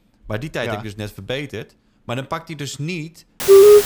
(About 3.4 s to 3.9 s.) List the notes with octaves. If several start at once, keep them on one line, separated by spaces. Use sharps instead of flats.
G4
G#4